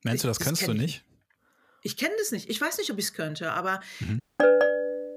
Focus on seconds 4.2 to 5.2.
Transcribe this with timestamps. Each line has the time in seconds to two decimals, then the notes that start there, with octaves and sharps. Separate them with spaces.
4.40 D4 B4 D5
4.61 D5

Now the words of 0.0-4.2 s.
Meinst du, das Das kannst du nicht? Ich kenne das nicht. Ich weiß nicht, ob ich es könnte, aber Mhm.